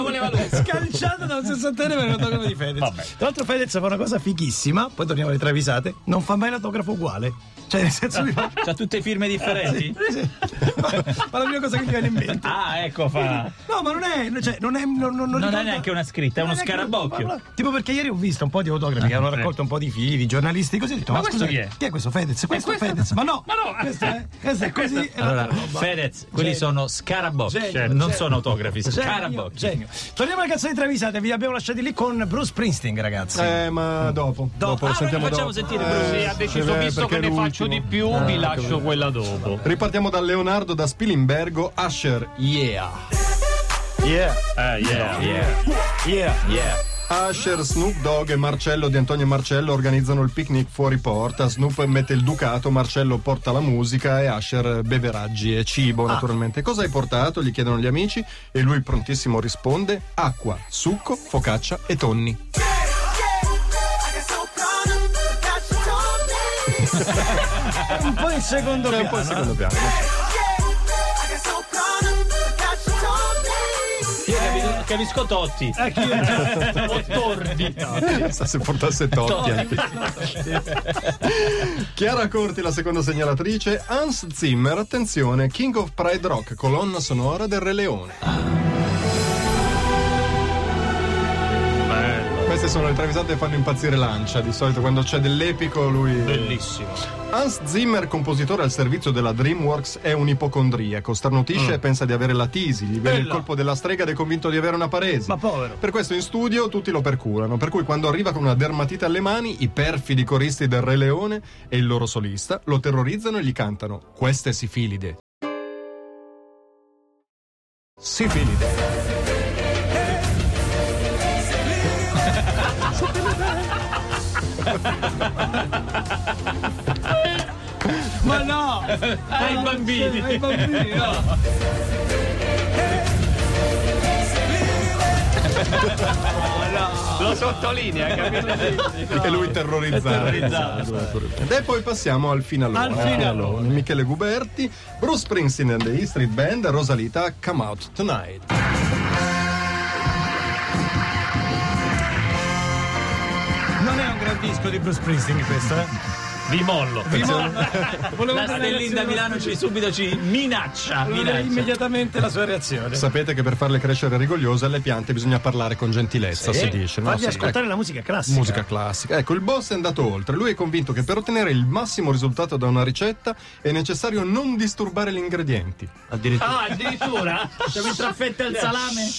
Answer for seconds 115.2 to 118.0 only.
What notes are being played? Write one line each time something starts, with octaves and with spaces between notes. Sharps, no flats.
D4 G#4 C5 D5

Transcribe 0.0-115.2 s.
voleva lui. Scalciato da un sessantenne per l'autografo di Fedez. Vabbè. Tra l'altro Fedez fa una cosa fighissima, poi torniamo alle travisate, non fa mai l'autografo uguale. Cioè, nel senso fa... C'ha tutte firme differenti? Sì, sì. Ma ma la prima cosa che mi viene in mente. Ah, ecco fa. No, ma non è, cioè, non è, non, non, Non è neanche una scritta, è uno scarabocchio. ma- Tipo perché ieri ho visto un po' di autografi che hanno raccolto un po' di figli, di giornalisti così. Ho detto, Ma ma, questo scusa, chi è? Chi è questo Fedez? Questo è Fedez. Ma no, Ma no. questo è, questo è così. Allora. Fedez, quelli Genio. sono scarabocchi, Genio, non sono autografi, scarabocchi. genio. Torniamo alle canzoni travisate, vi abbiamo lasciati lì con Bruce Springsteen, ragazzi. Eh, ma dopo. Dopo, lo Ah, sentiamo noi facciamo dopo. sentire Eh, Bruce. Sì, ha deciso, eh, visto che perché ne è faccio di più, Eh, vi lascio quella dopo. Ripartiamo da Leonardo da Spilimbergo, Asher, yeah. Yeah, Eh, yeah. yeah. Yeah. Asher, Snoop Dogg e Marcello di Antonio e Marcello organizzano il picnic fuori porta. Snoop mette il ducato, Marcello porta la musica e Asher beveraggi e cibo, naturalmente. Cosa hai portato? gli chiedono gli amici e lui prontissimo risponde: acqua, succo, focaccia e tonni. Un po' in secondo È un piano. po' il secondo piano. Io capisco, Totti. Eh, chi è? O Tordi. Se portasse Totti. anche. Chiara Corti, la seconda segnalatrice. Hans Zimmer, attenzione, King of Pride Rock, colonna sonora del Re Leone. Queste sono le travisate che fanno impazzire Lancia. Di solito quando c'è dell'epico lui. Bellissimo. Hans Zimmer, compositore al servizio della DreamWorks, è un ipocondriaco. Starnutisce e pensa di avere la tisi. Gli viene il colpo della strega ed è convinto di avere una paresi. Ma povero. Per questo in studio tutti lo perculano. Per cui quando arriva con una dermatite alle mani, i perfidi coristi del Re Leone e il loro solista lo terrorizzano e gli cantano: Questa è Sifilide.